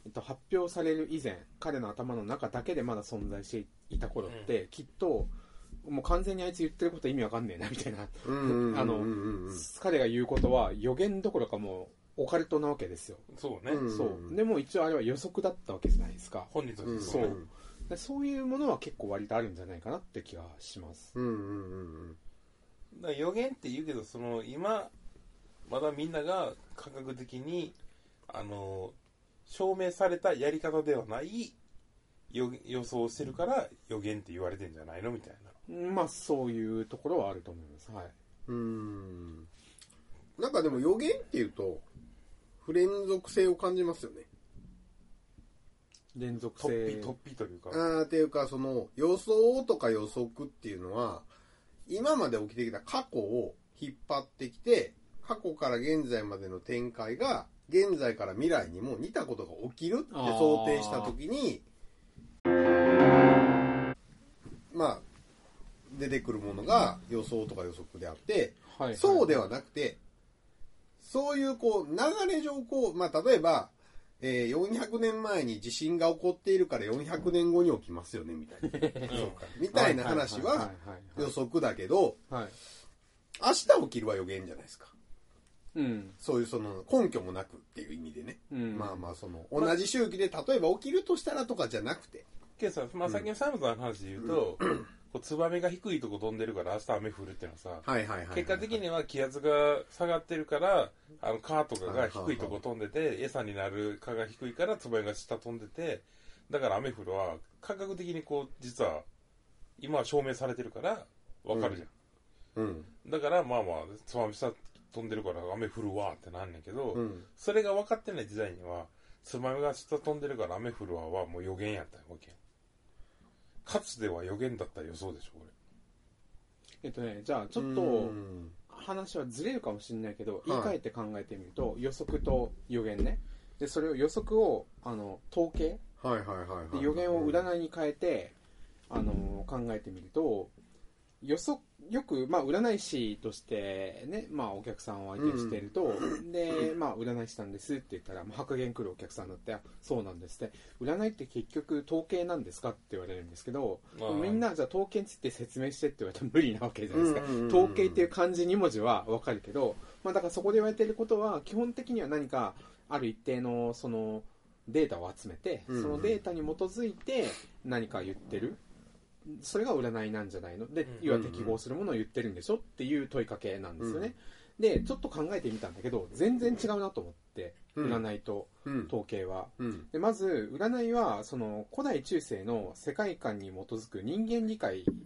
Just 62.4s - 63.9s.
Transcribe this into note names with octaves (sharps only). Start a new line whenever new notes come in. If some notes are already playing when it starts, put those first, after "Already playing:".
F2 F3
F2 F3
F#2 F#3
C#2 C#3
C2 C3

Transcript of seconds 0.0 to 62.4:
えっと、発表される以前、彼の頭の中だけでまだ存在していた頃って、きっと、もう完全にあいつ言ってること意味わかんねえな、みたいな。うん。あのうんうん 彼が言うことは予言どころかもうオカルトなわけですよ。そうね。うんそう。でも一応あれは予測だったわけじゃないですか。本人としてそうね。でそういうものは結構割とあるんじゃないかなって気がします。うんうんうんだから予言って言うけど、その、今、まだみんなが科学的に、あの、証明されたやり方ではない予予想してるから予言って言われてんじゃないのみたいな。まあそういうところはあると思います。はい。うん。なんかでも予言っていうと、不連続性を感じますよね。連続性。突飛、突飛というか。あーっていうか、その、予想とか予測っていうのは、今まで起きてきた過去を引っ張ってきて、過去から現在までの展開が、現在から未来にも似たことが起きるって想定したときに、